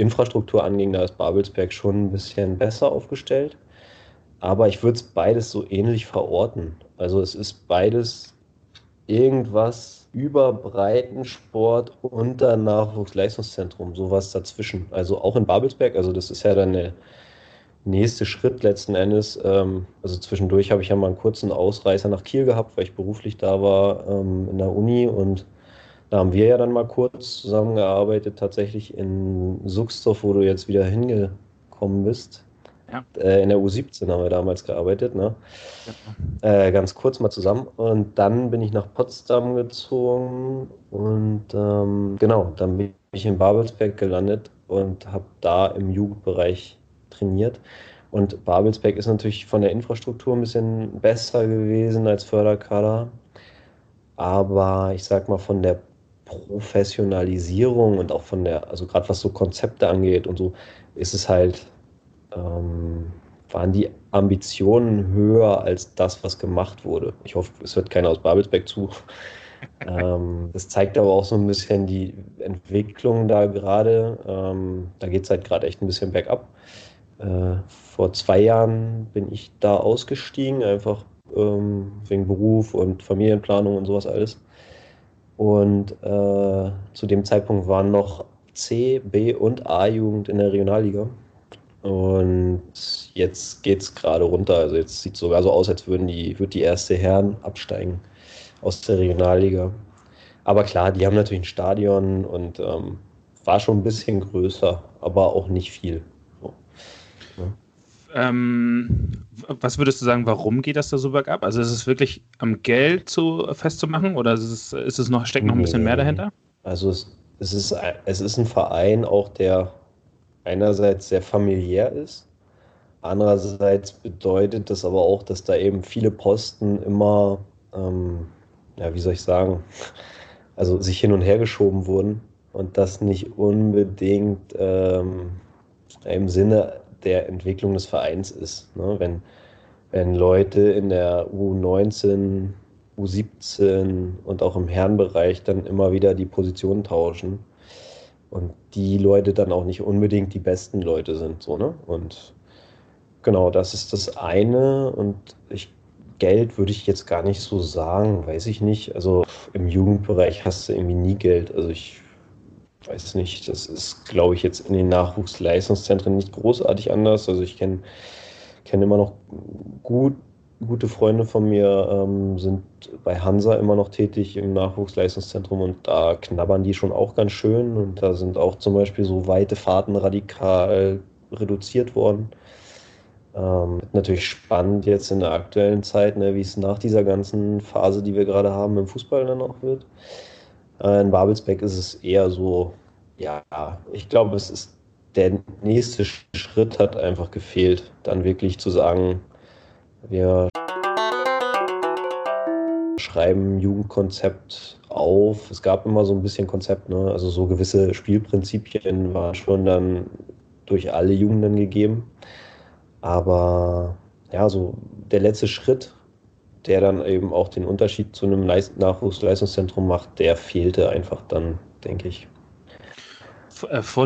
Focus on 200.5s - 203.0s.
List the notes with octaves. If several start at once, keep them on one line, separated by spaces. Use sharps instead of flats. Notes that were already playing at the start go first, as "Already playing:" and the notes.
E3 F#5
F#3
F#4
G3
A3 A5
B3
C5
C4
B3 F#5
G3
F#4
F#3
E3 A5
F#3
C5
F#3
G3 E5
E4
E4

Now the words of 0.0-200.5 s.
Infrastruktur anging, da ist Babelsberg schon ein bisschen besser aufgestellt. Aber ich würde es beides so ähnlich verorten. Also es ist beides irgendwas über Breitensport unter Nachwuchsleistungszentrum, sowas dazwischen. Also auch in Babelsberg, also das ist ja dann der nächste Schritt letzten Endes. Ähm, also zwischendurch habe ich ja mal einen kurzen Ausreißer nach Kiel gehabt, weil ich beruflich da war ähm, in der Uni und da haben wir ja dann mal kurz zusammengearbeitet, tatsächlich in Suchsdorf, wo du jetzt wieder hingekommen bist. Ja. Äh, in der U17 haben wir damals gearbeitet, ne? Ja. Äh, ganz kurz mal zusammen. Und dann bin ich nach Potsdam gezogen und ähm, genau, dann bin ich in Babelsberg gelandet und habe da im Jugendbereich trainiert. Und Babelsberg ist natürlich von der Infrastruktur ein bisschen besser gewesen als Förderkader. Aber ich sag mal, von der Professionalisierung und auch von der, also gerade was so Konzepte angeht und so, ist es halt, ähm, waren die Ambitionen höher als das, was gemacht wurde. Ich hoffe, es hört keiner aus Babelsberg zu. ähm, das zeigt aber auch so ein bisschen die Entwicklung da gerade. Ähm, da geht es halt gerade echt ein bisschen bergab. Äh, vor zwei Jahren bin ich da ausgestiegen, einfach ähm, wegen Beruf und Familienplanung und sowas alles. Und äh, zu dem Zeitpunkt waren noch C, B und A-Jugend in der Regionalliga. Und jetzt geht es gerade runter. Also jetzt sieht es sogar so aus, als würden die, würde die erste Herren absteigen aus der Regionalliga. Aber klar, die haben natürlich ein Stadion und ähm, war schon ein bisschen größer, aber auch nicht viel. So. Ja. Ähm, was würdest du sagen, warum geht das da so bergab? Also ist es wirklich am Geld zu, festzumachen oder ist es, ist es noch, steckt noch ein bisschen mehr dahinter? Also es, es, ist, es ist ein Verein auch, der einerseits sehr familiär ist. Andererseits bedeutet das aber auch, dass da eben viele Posten immer, ähm, ja, wie soll ich sagen, also sich hin und her geschoben wurden und das nicht unbedingt ähm, im Sinne der Entwicklung des Vereins ist. Ne? Wenn, wenn Leute in der U19, U17 und auch im Herrenbereich dann immer wieder die Position tauschen und die Leute dann auch nicht unbedingt die besten Leute sind. So, ne? Und genau, das ist das eine. Und ich, Geld würde ich jetzt gar nicht so sagen, weiß ich nicht. Also im Jugendbereich hast du irgendwie nie Geld. Also ich weiß nicht, das ist, glaube ich, jetzt in den Nachwuchsleistungszentren nicht großartig anders. Also ich kenne kenn immer noch gut, gute Freunde von mir, ähm, sind bei Hansa immer noch tätig im Nachwuchsleistungszentrum und da knabbern die schon auch ganz schön und da sind auch zum Beispiel so weite Fahrten radikal reduziert worden. Ähm, natürlich spannend jetzt in der aktuellen Zeit, ne, wie es nach dieser ganzen Phase, die wir gerade haben, im Fußball dann auch wird. Äh, in Babelsberg ist es eher so, ja, ich glaube, es ist der nächste Schritt hat einfach gefehlt, dann wirklich zu sagen, wir